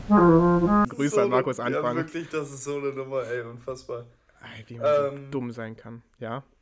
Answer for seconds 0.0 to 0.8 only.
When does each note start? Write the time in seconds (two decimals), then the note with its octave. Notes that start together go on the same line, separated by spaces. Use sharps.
0.08 G#3
0.17 F3
0.27 E3
0.38 F3
0.59 F3
0.66 G#3